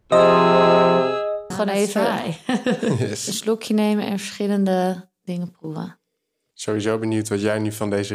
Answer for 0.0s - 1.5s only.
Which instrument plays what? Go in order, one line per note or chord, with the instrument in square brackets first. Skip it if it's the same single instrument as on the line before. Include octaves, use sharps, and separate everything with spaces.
[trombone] C3 [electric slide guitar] F3 [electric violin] G#4 E6 [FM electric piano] D#5